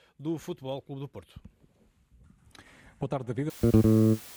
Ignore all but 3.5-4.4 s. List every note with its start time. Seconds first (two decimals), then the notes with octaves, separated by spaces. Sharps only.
3.63 A#2
3.74 A2
3.84 A2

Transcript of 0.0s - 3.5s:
do Futebol Clube do Porto. Boa tarde, David.